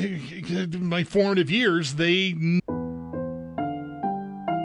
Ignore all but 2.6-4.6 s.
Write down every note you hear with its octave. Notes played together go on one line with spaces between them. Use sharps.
E2 B4
E2 C5
D3 F5
G3 G5
E3 F5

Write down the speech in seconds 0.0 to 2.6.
My formative years, they